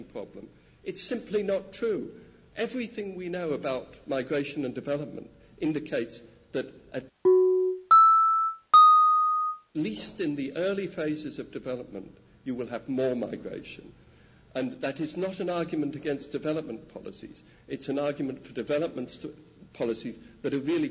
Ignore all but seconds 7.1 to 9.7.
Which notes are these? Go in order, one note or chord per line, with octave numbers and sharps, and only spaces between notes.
F#4
E6
D#6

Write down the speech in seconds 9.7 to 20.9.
least in the early phases of development, you will have more migration. And that is not an argument against development policies. It's an argument for development policies that are really